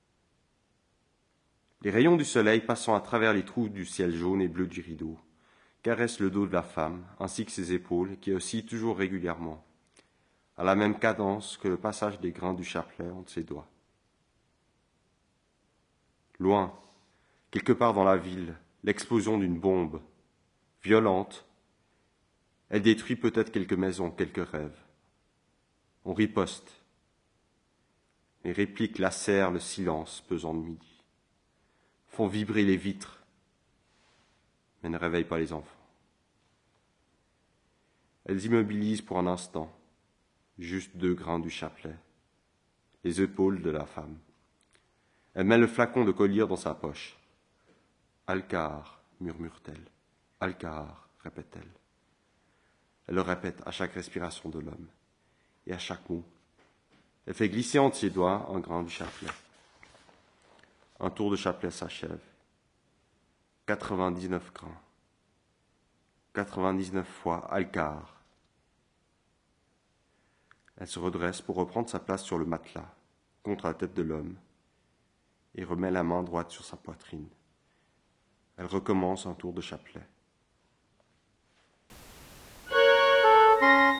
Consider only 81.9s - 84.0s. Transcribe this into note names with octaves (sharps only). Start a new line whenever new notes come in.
A#4 C#5 F#6
A4
C#4 C6 A#6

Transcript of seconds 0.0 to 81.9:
Les rayons du soleil passant à travers les trous du ciel jaune et bleu du rideau caressent le dos de la femme ainsi que ses épaules qui oscillent toujours régulièrement, à la même cadence que le passage des grains du chapelet entre ses doigts. Loin, quelque part dans la ville, l'explosion d'une bombe, violente, elle détruit peut-être quelques maisons, quelques rêves. On riposte. Les répliques lacèrent le silence pesant de midi, font vibrer les vitres, mais ne réveillent pas les enfants. Elles immobilisent pour un instant, juste deux grains du chapelet, les épaules de la femme. Elle met le flacon de collier dans sa poche. Alcar, murmure-t-elle. Alcar, répète-t-elle. Elle le répète à chaque respiration de l'homme et à chaque mot. Elle fait glisser entre ses doigts un grain du chapelet. Un tour de chapelet s'achève. 99 grains. 99 fois Alcar. Elle se redresse pour reprendre sa place sur le matelas, contre la tête de l'homme, et remet la main droite sur sa poitrine. Elle recommence un tour de chapelet.